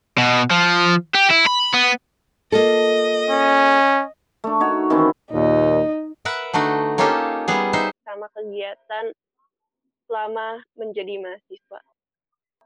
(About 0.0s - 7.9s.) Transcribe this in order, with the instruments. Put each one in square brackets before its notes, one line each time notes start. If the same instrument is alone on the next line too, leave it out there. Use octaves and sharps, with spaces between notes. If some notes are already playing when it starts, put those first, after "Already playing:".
[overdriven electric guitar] B2
F3
G4
E4
B5
B3
[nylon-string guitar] A#3 F4 A4 [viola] D#5
[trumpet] C#4
[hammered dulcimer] A3 D4
D#4 F#4 C#5
D#3 E3 C4 C#4
[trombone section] D#2 A#2 [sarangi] D#4
[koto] A#4 B4 E5 F#5
D3 A3 D#4 F#4
A#3 C#4 D#4 F4 G4 A4
G3 B3 G#4
D#4 C5 E5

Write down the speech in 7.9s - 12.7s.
sama kegiatan selama menjadi mahasiswa?